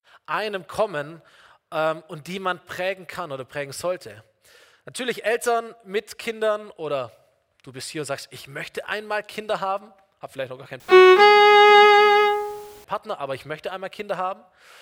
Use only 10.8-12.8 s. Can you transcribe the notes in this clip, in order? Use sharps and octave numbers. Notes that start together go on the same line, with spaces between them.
F#4
G#4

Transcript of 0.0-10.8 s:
einem kommen ähm, und die man prägen kann oder prägen sollte. Natürlich Eltern mit Kindern oder du bist hier und sagst, ich möchte einmal Kinder haben, habe vielleicht noch gar keinen